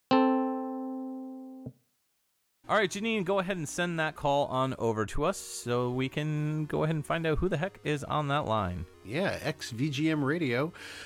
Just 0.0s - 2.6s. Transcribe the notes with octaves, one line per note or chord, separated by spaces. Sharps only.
C4 A4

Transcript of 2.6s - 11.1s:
All right, Janine, go ahead and send that call on over to us so we can go ahead and find out who the heck is on that line. Yeah, XVGM Radio.